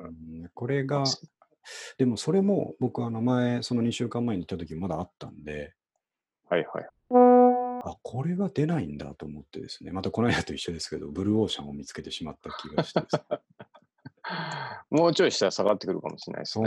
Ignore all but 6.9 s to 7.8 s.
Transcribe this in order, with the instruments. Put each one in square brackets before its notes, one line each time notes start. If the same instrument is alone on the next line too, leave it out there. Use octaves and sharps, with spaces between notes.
[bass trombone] B3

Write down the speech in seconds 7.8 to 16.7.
あ、これが出ないんだと思ってですね、またこの間と一緒ですけど、ブルーオーシャンを見つけてしまった気がしてですね、もうちょいしたら下がってくるかもしれないですね。